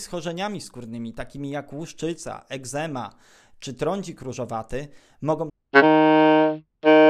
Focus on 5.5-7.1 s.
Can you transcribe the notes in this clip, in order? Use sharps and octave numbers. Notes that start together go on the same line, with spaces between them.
C#3
D#3
D#3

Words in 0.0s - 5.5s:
schorzeniami skórnymi, takimi jak łuszczyca, egzema czy trądzik różowaty, mogą